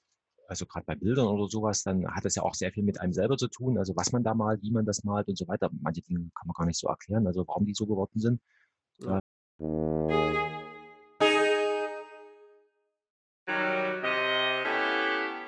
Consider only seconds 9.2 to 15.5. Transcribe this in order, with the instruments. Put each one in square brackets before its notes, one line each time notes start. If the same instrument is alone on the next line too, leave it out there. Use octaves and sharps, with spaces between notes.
[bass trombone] D#2
[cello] G#4
[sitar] D#4 G#4
[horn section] D#3 F#3 G3
C3 D#5
A3 B3 C#4 E4 G4